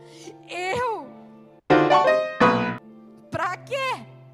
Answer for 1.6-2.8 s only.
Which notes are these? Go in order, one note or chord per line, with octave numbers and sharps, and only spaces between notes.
D3 D#3 D4 F4 F#4 C5
D5 F#5 A5 C#6
C5 D#5
B1 A#2 B4 C#6 D#6